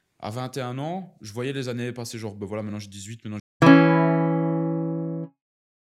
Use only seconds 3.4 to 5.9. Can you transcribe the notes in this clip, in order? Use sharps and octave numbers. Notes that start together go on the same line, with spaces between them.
E3 C#4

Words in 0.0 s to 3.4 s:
à 21 ans, je voyais les années passer, genre, ben voilà, maintenant j'ai 18, maintenant